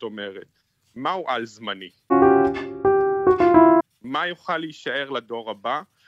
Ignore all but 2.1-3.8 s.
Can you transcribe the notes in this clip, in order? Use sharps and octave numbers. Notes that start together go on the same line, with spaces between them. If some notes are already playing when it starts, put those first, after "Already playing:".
Already playing: C#4 F4 F#4
G4
G4
F#4
F4
E4